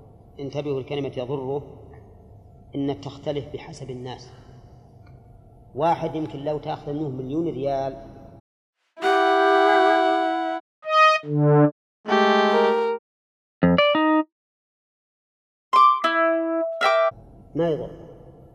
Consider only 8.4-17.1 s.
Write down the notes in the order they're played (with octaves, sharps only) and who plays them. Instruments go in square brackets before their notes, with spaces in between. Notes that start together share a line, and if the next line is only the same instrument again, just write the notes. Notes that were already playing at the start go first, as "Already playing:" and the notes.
[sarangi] E4 [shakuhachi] G4 [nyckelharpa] F#5
[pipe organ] D#5
D3
[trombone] G#3 [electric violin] A3 G4
[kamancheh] A#4
[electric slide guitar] F2
D5
D#4
[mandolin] C6 D6
E4
A#4 E5 G5 D6